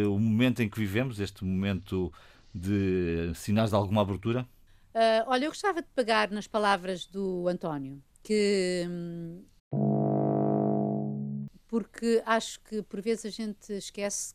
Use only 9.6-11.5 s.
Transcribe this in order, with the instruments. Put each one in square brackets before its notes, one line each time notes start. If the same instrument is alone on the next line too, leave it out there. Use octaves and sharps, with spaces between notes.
[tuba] G#1 [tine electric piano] C#3 G#3